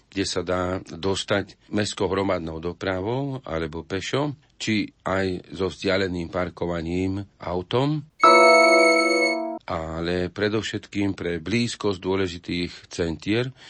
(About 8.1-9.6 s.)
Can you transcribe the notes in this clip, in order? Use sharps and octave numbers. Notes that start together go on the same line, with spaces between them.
A#3 E4 F4 B4 C#5 E6 C#7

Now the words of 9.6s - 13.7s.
ale predovšetkým pre blízkosť dôležitých centier,